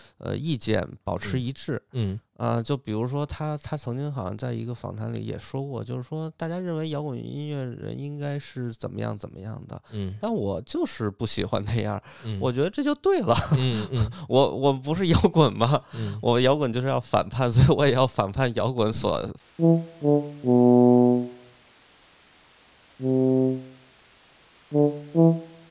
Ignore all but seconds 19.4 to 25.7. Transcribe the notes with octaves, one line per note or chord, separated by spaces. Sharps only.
E3
D3
B2
C3
D3
E3